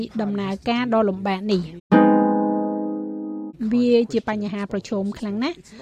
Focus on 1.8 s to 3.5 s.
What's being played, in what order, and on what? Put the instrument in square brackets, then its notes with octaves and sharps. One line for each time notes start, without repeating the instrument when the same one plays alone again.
[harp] G#3 B3 C4 D#4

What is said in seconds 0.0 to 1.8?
ដំណើរការដ៏លំបាកនេះ